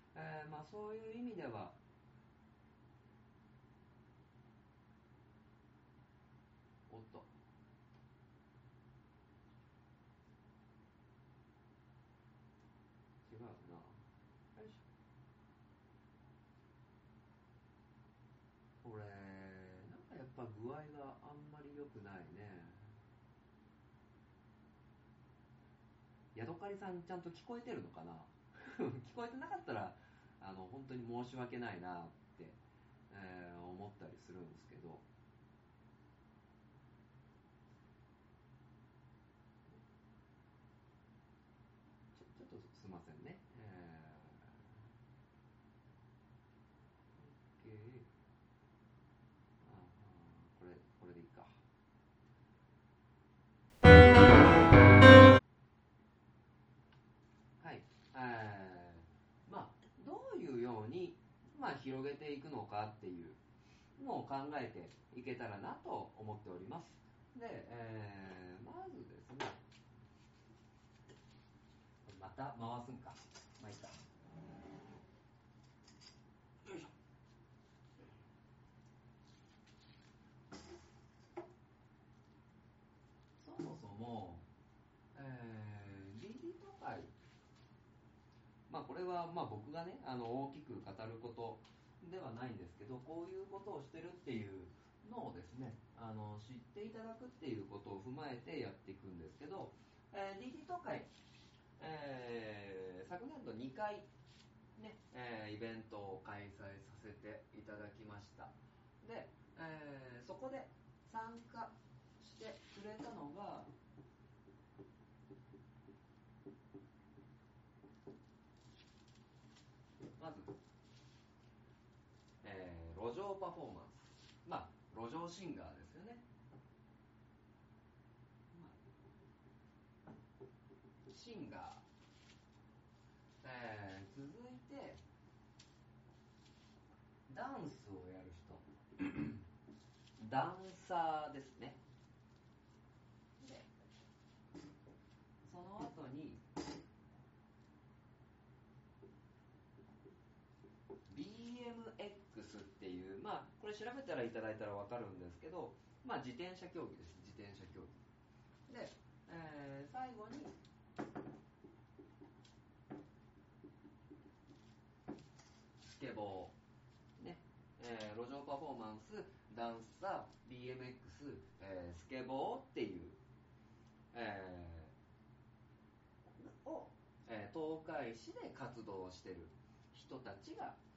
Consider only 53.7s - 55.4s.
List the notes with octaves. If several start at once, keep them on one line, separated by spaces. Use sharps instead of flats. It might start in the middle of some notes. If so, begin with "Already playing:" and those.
E2 G2 B3
G2 B3
F2 A2 D3
E3
G2 B2
C4